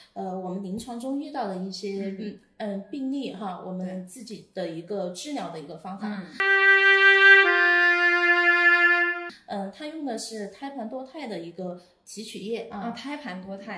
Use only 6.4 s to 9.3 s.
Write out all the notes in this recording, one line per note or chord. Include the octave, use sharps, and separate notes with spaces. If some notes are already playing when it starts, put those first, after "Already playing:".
Already playing: G4
F4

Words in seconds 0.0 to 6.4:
呃我们临床中遇到的一些嗯嗯病例哈，我们自己的一个治疗的一个方法。